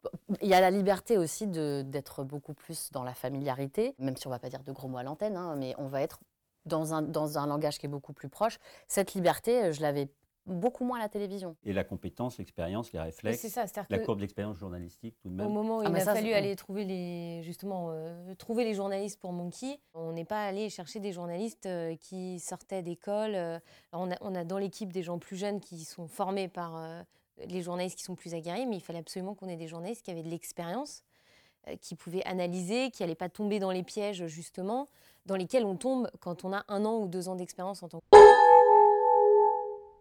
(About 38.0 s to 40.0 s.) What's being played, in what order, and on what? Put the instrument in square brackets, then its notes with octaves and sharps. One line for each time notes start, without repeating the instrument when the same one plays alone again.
[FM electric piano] G#4 B4 G#5 A5